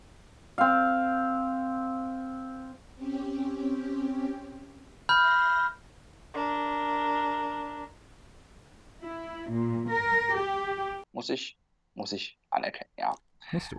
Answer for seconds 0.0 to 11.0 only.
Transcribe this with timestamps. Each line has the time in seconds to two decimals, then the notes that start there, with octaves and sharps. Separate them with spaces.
0.58 C4 F5
2.96 C4 C#4 G4
5.09 E5 B5 C6 F6 G6 A#6
6.34 D4 A#4
9.02 E4
9.50 A#2
9.89 A#4
10.35 G4